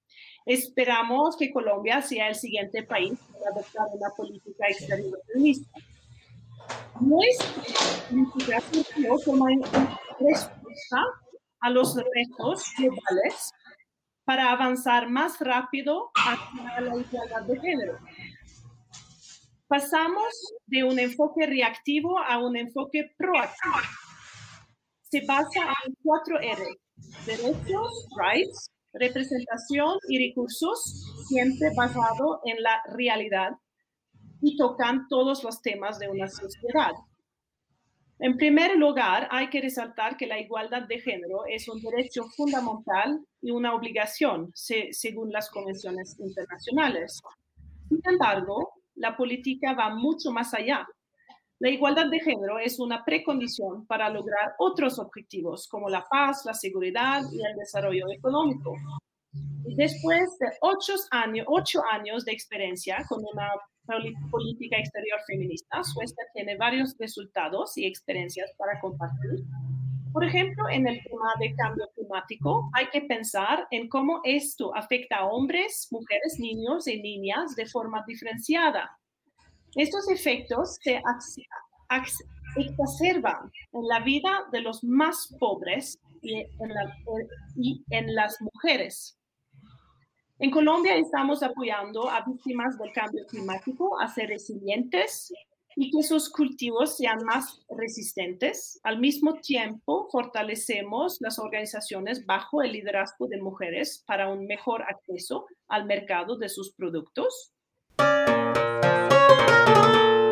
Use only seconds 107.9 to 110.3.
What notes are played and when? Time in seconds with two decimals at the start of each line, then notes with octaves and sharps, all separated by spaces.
107.99 C#4 D5
108.27 A#2
108.55 A#2
108.83 F3
109.10 C#4 C#5
109.29 C5
109.39 A#2
109.48 A#4
109.66 A#2 A4
109.75 G#4
109.83 A4
109.94 A#2